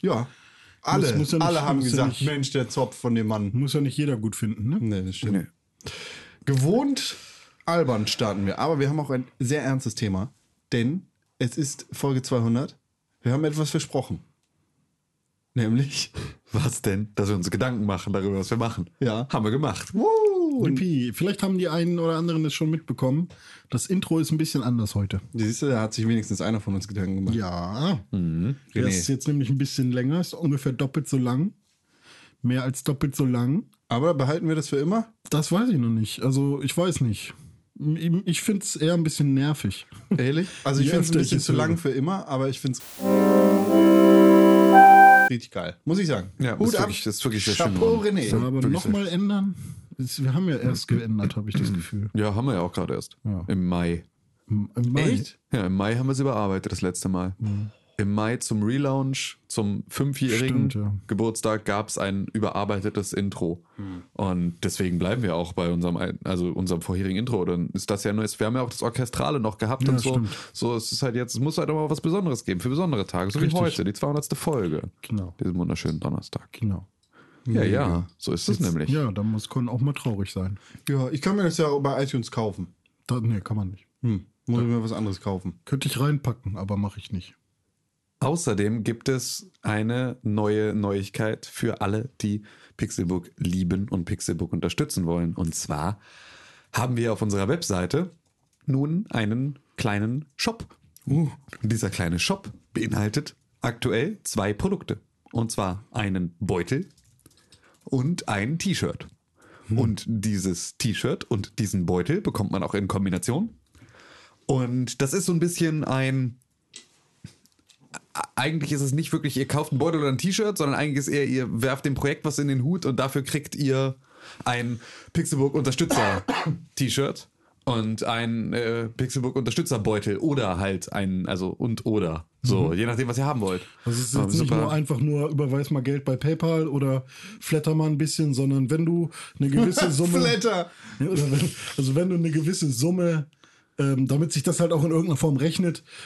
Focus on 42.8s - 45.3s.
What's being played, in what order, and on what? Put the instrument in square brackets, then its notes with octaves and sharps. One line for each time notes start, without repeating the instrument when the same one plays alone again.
[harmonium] G#2 G3 C4
G3 C4 E4
[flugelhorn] G5